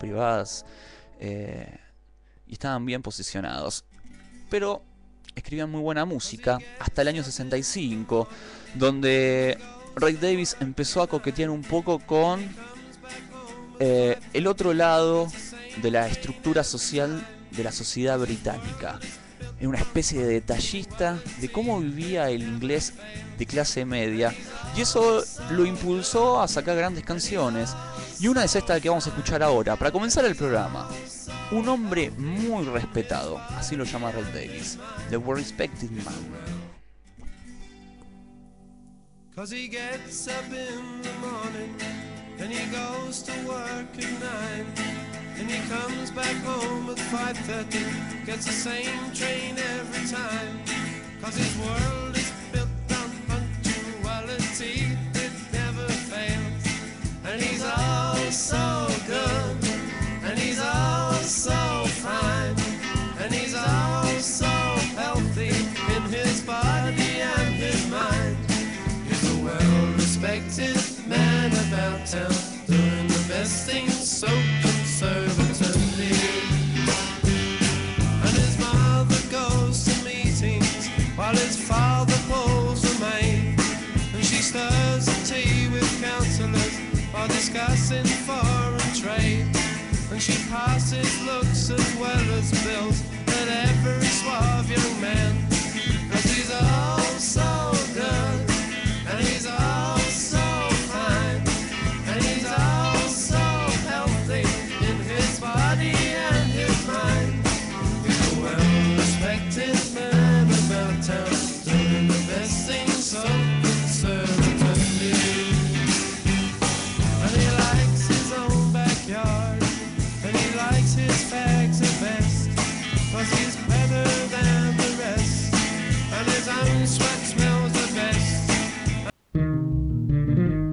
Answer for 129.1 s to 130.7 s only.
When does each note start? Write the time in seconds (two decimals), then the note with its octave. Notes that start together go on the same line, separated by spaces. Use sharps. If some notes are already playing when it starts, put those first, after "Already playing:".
129.34 D2 D#3
129.53 C3
129.72 C2
129.90 A#2
130.09 A#1 D3
130.27 A#2 D3
130.37 F3
130.45 G1 D#3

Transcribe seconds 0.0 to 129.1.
privadas eh, y estaban bien posicionados. Pero escribían muy buena música hasta el año 65, donde Ray Davis empezó a coquetear un poco con eh, el otro lado de la estructura social de la sociedad británica. En una especie de detallista de cómo vivía el inglés de clase media. Y eso lo impulsó a sacar grandes canciones. Y una es esta que vamos a escuchar ahora, para comenzar el programa. Un hombre muy respetado, así lo llama Red Davis, The Respected Man. And he goes to work at nine. And he comes back home at 5.30. Gets the same train every time. Cause his world is built on punctuality. It never fails. And he's all so good. And he's all so fine. And he's all so healthy in his body and his mind. He's a well-respected man about town, doing the best things so conservatively. And his mother goes to meetings while his father pulls the maid. And she stirs the tea with councillors while discussing foreign trade. And she passes looks as well as bills at every suave young man.